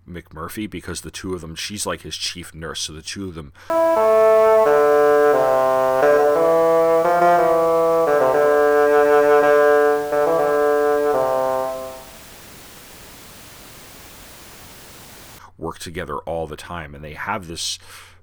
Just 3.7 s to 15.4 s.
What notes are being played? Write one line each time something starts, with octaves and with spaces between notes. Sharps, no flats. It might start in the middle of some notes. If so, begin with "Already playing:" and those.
Already playing: E4
A3
D3
C3
D3
D3
E3
F3
F3
E3
D3
C3
D3
D3
D3
E3
D3
C3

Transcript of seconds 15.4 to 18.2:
work together all the time and they have this